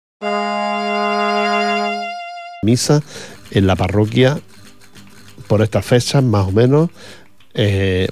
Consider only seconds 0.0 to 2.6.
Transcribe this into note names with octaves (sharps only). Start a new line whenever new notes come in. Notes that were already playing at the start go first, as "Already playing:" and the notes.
G#3 F5